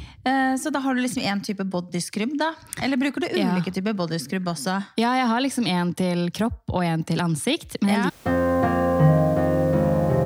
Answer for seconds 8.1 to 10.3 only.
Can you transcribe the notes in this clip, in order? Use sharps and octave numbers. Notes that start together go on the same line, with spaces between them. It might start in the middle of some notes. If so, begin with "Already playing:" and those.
F2 C4
F2 A#3
D#3
F2
C#2
C3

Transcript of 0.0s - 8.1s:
Eh, Så da har du liksom én type bodyskrubb, da? Eller bruker du Ja. ulike typer bodyskrubb også? Ja, jeg har liksom en til kropp og en til ansikt, men jeg Ja.